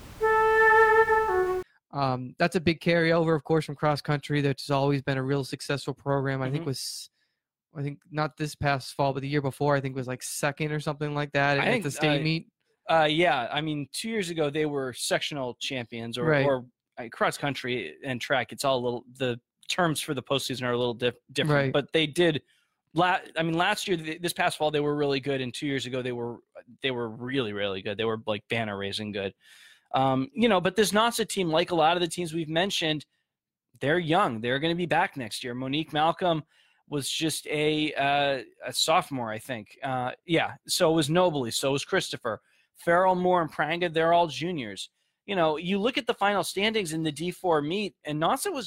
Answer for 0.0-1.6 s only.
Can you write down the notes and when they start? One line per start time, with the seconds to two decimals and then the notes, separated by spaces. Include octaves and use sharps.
0.21 A4
1.07 A4
1.29 F#4
1.46 F#4